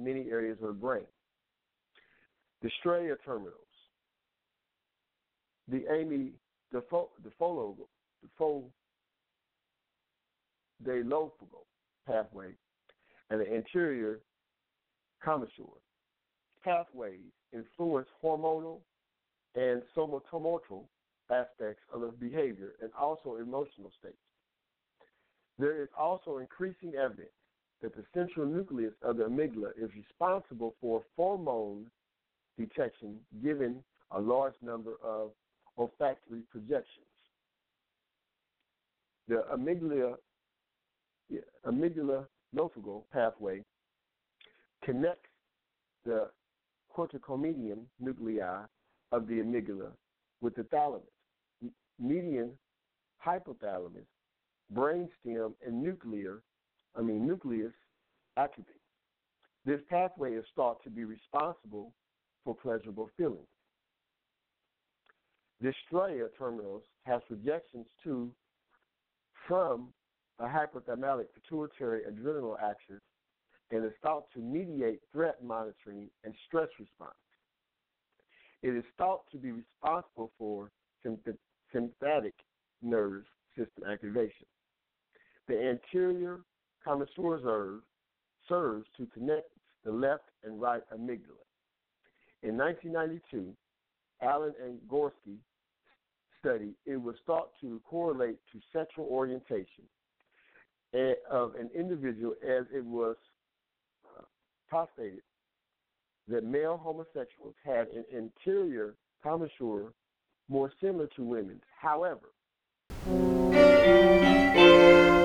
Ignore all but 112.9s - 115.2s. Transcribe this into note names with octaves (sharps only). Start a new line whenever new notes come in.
C3 F#3
D4 A#4
F#3 G3 F4
C#4 E5 G5
F3 D4 F4 A4 B4 C5 A5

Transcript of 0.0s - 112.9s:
many areas of the brain. The stria terminalis, the Amy Defologo, Defo, Delofago pathway, and the anterior commissure. Pathways influence hormonal and somatomotor aspects of behavior and also emotional states. There is also increasing evidence that the central nucleus of the amygdala is responsible for pheromone detection given a large number of olfactory projections. The amygdala, amygdala nophagal pathway connects the corticomedial nuclei of the amygdala with the thalamus, median hypothalamus, brainstem, and nuclear, I mean nucleus activate. This pathway is thought to be responsible for pleasurable feelings. The stria terminalis has projections to from a hypothalamic pituitary adrenal axis and is thought to mediate threat monitoring and stress response. It is thought to be responsible for sympathetic nervous system activation. The anterior commissure nerve serves to connect the left and right amygdala. In 1992, Allen and Gorski study, it was thought to correlate to sexual orientation of an individual as it was uh, postulated that male homosexuals had an anterior commissure more similar to women's. However,